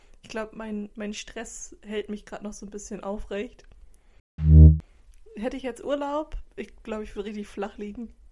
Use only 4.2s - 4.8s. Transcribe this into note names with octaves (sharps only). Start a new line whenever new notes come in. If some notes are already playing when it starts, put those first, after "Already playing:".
D#2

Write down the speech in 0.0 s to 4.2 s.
Ich glaube, mein, mein Stress hält mich gerade noch so ein bisschen aufrecht.